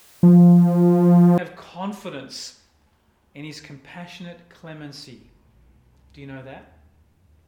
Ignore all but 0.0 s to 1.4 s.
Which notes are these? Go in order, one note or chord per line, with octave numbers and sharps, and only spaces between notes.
F3